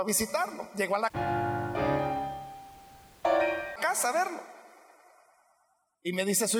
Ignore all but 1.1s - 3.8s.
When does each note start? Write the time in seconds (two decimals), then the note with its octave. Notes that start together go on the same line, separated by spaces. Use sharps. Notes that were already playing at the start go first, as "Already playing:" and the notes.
1.14 G1 A#2 F4 G#5
1.75 C#2 C#3 C#4 D#4 G#4 D5
1.99 G5
3.24 E4 F4 C#5 D5 F#5 A#5
3.40 G6 A#6 D7 D#7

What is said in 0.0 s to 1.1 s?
a visitarlo, llegó a la